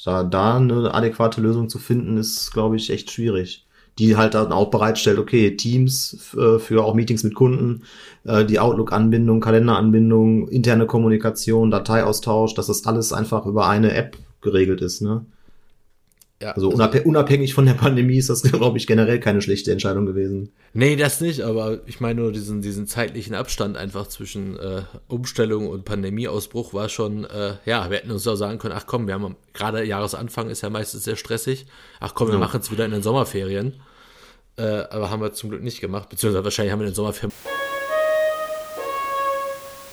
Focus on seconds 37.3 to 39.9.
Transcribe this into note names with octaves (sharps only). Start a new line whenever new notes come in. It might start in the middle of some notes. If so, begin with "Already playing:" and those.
C#5
D#5
C#5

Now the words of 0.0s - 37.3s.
Da, da eine adäquate Lösung zu finden, ist, glaube ich, echt schwierig. Die halt dann auch bereitstellt, okay, Teams äh, für auch Meetings mit Kunden, äh, die Outlook-Anbindung, Kalenderanbindung, interne Kommunikation, Dateiaustausch, dass das alles einfach über eine App geregelt ist, ne? Ja, also, unabhängig von der Pandemie ist das, glaube ich, generell keine schlechte Entscheidung gewesen. Nee, das nicht, aber ich meine nur diesen, diesen zeitlichen Abstand einfach zwischen äh, Umstellung und Pandemieausbruch war schon, äh, ja, wir hätten uns auch sagen können, ach komm, wir haben gerade Jahresanfang ist ja meistens sehr stressig, ach komm, wir ja. machen es wieder in den Sommerferien. Äh, aber haben wir zum Glück nicht gemacht, beziehungsweise wahrscheinlich haben wir in den Sommerferien